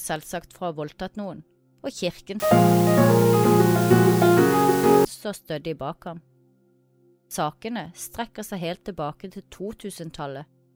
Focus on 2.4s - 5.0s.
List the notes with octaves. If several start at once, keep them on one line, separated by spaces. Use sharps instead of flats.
D#5
A#2 F3 G#3 F5
D#5
A#2 F3 G#3 C#5
A#4
A#4
G#4
A#2 F3 G#3 G#4
F#4
F4
A#2 F3 G#3 F#4
F#4
F4
C#3 F#3 A#3 F#4
G#4
F#4
C#3 F#3 A#3 G#4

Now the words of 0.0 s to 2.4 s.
selvsagt for å ha voldtatt noen, og kirken